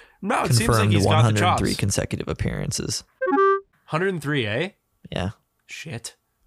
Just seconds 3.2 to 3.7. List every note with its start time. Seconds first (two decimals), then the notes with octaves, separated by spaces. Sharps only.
3.21 C5
3.27 F#4
3.32 C#4
3.37 G4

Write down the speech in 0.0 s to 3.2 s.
No, it seems like he's got the chops. 103 consecutive appearances.